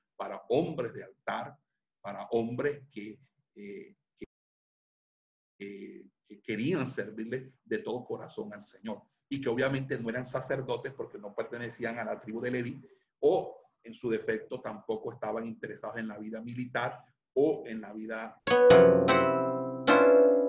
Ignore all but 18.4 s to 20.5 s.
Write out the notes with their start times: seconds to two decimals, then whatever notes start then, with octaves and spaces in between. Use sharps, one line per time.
18.47 B3 C#5
18.70 F#2 C3 F3 C#5 F#5
19.08 C4 E4 G4 C5 F#5
19.87 B3 C#4 D4 E4 F4 C5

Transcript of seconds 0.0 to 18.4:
para hombres de altar, para hombres que, eh, que, querían servirle de todo corazón al Señor y que obviamente no eran sacerdotes porque no pertenecían a la tribu de Levi o en su defecto tampoco estaban interesados en la vida militar o en la vida